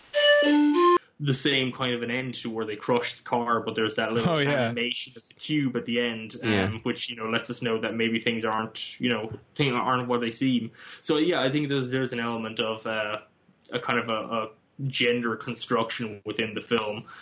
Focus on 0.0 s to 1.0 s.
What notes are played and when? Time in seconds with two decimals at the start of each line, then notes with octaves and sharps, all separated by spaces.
0.14 D5
0.44 D4
0.74 F4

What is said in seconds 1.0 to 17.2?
the same kind of an end to where they crush the car, but there's that little Oh, yeah. animation of the cube at the end, um, Yeah. which you know lets us know that maybe things aren't, you know, things aren't what they seem. So yeah, I think there's there's an element of uh, a kind of a, a gender construction within the film.